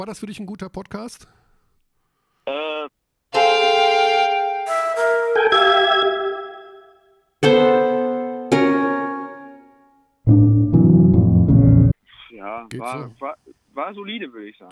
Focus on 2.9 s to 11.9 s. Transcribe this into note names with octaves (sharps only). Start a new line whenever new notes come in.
G#4 A4 C5 F5 G5
E5
A#4
A4 G5 G#5
G4 E5 F5 G#6
B3 A4 C5
C#4 A#4
A2 C4 D4
F#2 C3 E3 F#3
F2 A2
A#1 E2 C#3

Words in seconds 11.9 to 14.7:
ja, war, so. war, war solide, würde ich sagen.